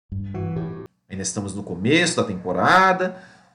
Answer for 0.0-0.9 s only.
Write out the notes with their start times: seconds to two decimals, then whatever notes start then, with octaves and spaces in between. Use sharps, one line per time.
0.12 G2
0.34 E3 F#4
0.56 A2 G4